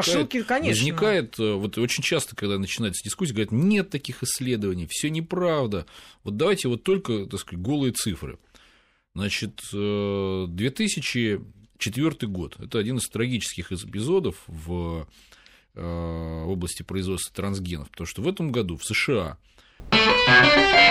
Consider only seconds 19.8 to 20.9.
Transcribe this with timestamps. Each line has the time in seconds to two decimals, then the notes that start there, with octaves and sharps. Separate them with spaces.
19.93 A3
20.10 B4
20.27 B2
20.43 D4
20.57 G4
20.73 B4 F5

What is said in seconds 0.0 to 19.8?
Страшилки, конечно. Возникает, э, вот очень часто, когда начинается дискуссия, говорят, нет таких исследований, все неправда. Вот давайте вот только, так сказать, голые цифры. Значит, 2004 э, год– это один из трагических эпизодов в э, области производства трансгенов, потому что в этом году в США